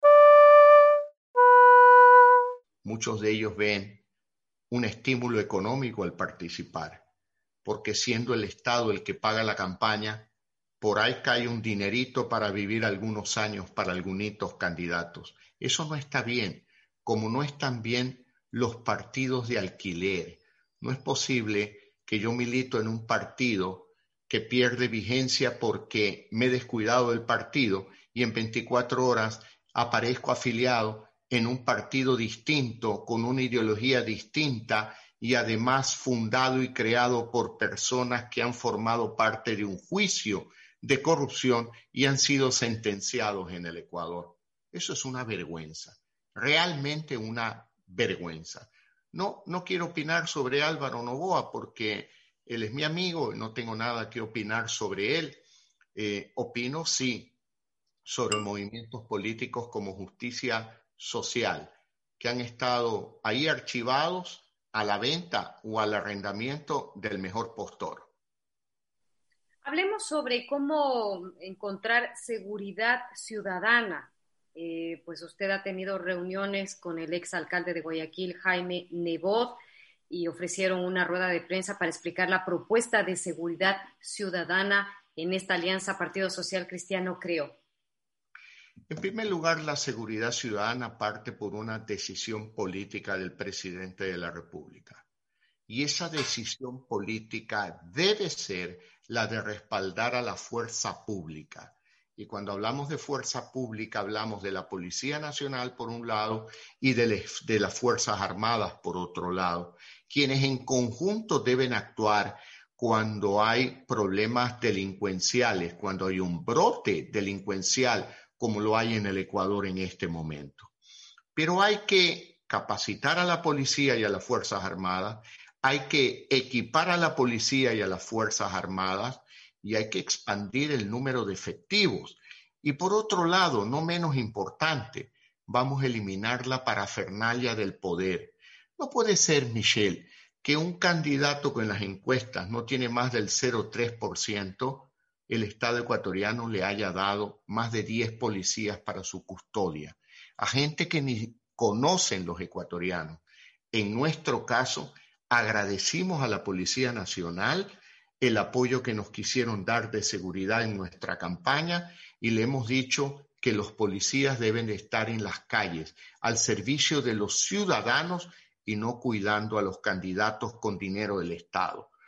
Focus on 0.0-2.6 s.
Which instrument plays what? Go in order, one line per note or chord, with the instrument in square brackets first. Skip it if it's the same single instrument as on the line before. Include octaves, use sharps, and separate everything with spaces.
[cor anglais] D5
B4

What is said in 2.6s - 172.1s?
Muchos de ellos ven un estímulo económico al participar, porque siendo el Estado el que paga la campaña, por ahí cae un dinerito para vivir algunos años para algunos candidatos. Eso no está bien, como no están bien los partidos de alquiler. No es posible que yo milito en un partido que pierde vigencia porque me he descuidado del partido y en 24 horas aparezco afiliado en un partido distinto, con una ideología distinta y además fundado y creado por personas que han formado parte de un juicio de corrupción y han sido sentenciados en el Ecuador. Eso es una vergüenza, realmente una vergüenza. No, no quiero opinar sobre Álvaro Novoa porque él es mi amigo no tengo nada que opinar sobre él. Eh, opino sí sobre movimientos políticos como justicia social, que han estado ahí archivados a la venta o al arrendamiento del mejor postor. Hablemos sobre cómo encontrar seguridad ciudadana. Eh, pues usted ha tenido reuniones con el exalcalde de Guayaquil, Jaime Nebot, y ofrecieron una rueda de prensa para explicar la propuesta de seguridad ciudadana en esta alianza Partido Social Cristiano, creo. En primer lugar, la seguridad ciudadana parte por una decisión política del presidente de la República. Y esa decisión política debe ser la de respaldar a la fuerza pública. Y cuando hablamos de fuerza pública, hablamos de la Policía Nacional por un lado y de, de, las Fuerzas Armadas por otro lado, quienes en conjunto deben actuar cuando hay problemas delincuenciales, cuando hay un brote delincuencial como lo hay en el Ecuador en este momento. Pero hay que capacitar a la policía y a las Fuerzas Armadas hay que equipar a la policía y a las Fuerzas Armadas y hay que expandir el número de efectivos. Y por otro lado, no menos importante, vamos a eliminar la parafernalia del poder. No puede ser, Michelle, que un candidato con las encuestas no tiene más del 0,3%, el Estado ecuatoriano le haya dado más de 10 policías para su custodia, a gente que ni conocen los ecuatorianos. En nuestro caso, agradecimos a la Policía Nacional el apoyo que nos quisieron dar de seguridad en nuestra campaña y le hemos dicho que los policías deben de estar en las calles al servicio de los ciudadanos y no cuidando a los candidatos con dinero del Estado.